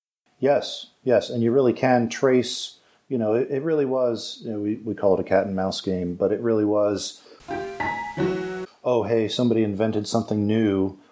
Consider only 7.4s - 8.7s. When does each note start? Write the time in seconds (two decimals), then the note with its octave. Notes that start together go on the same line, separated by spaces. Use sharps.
7.48 F4 G4
7.80 G#5 A#5 B6
8.17 E3 F#3 F#4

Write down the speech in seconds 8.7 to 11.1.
Oh, hey, somebody invented something new.